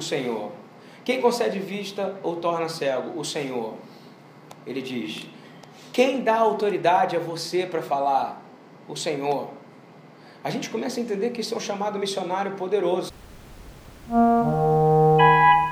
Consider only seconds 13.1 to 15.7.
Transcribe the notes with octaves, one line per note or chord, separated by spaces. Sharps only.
A#3
D#3
G#5 B5